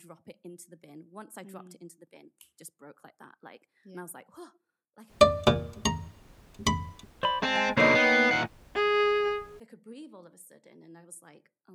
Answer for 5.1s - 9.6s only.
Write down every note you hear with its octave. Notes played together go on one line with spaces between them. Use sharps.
D5
A#2
A#5
B5
C5 D5 B5
G#3 C4 A5
G#5
B2 D3 A#3 D#4 C5 C#5 C7
A#3 B3 G5
A#2 E3 F#5
G#4